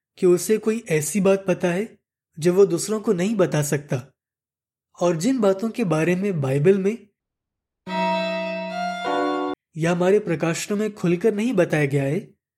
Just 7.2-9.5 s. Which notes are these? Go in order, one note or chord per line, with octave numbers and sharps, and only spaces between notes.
F#3 D#4 E5
F5
D4 F#4 B4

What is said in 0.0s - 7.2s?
कि उसे कोई ऐसी बात पता है जो वो दूसरों को नहीं बता सकता। और जिन बातों के बारे में बाइबल में